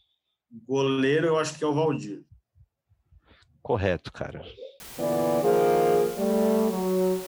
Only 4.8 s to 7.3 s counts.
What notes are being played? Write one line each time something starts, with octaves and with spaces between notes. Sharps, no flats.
A#2 D3 E3 B3 D5
D#3 F3 A#3 G#4
G3 A3
F#3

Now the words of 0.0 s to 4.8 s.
Goleiro, eu acho que é o Valdir. Correto, cara.